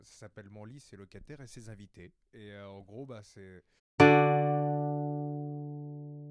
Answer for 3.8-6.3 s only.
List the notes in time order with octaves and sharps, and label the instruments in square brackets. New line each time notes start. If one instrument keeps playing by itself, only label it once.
[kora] D3 F#4 D5